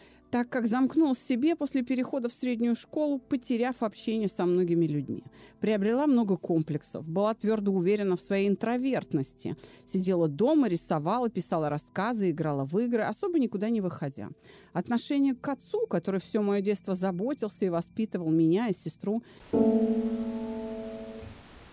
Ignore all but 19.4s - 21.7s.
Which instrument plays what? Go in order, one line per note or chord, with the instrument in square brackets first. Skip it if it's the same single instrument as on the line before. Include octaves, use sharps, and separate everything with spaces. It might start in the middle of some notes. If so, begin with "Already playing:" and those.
[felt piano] A3 A#3 C#4